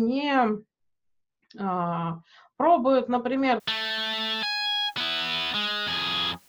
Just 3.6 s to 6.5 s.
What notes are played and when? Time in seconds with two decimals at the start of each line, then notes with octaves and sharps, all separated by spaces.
3.68 A3
4.43 G#5
4.97 B3 E4
5.54 G#3
5.87 F2 G#4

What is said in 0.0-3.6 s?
не а, пробует, например,